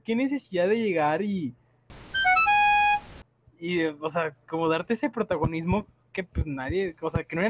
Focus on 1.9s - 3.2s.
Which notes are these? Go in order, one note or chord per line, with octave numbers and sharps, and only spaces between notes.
G6
F#5
E6
G#5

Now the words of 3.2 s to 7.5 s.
y, o sea, como darte ese protagonismo que pues nadie, o sea, que no era